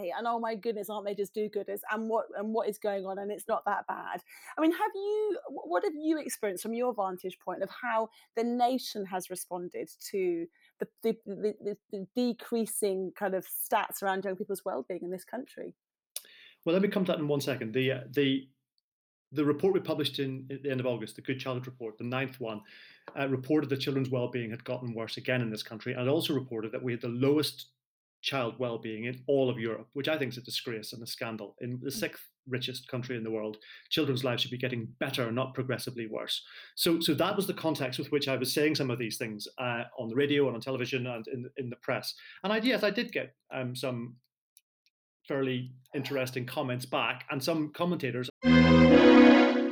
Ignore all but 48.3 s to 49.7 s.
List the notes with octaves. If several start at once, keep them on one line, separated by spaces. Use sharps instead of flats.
E2 B3 C5 C6
B3 C#4 D#4 F4 B4 C#5